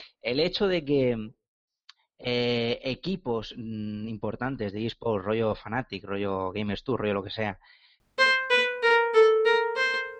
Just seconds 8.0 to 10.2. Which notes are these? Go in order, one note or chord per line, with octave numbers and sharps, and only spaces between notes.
C5
B4
A#4
A4
A#4
C5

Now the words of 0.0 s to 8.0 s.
el hecho de que eh, equipos mm, importantes de eSports, rollo Fnatic, rollo Gamers Tour, rollo lo que sea,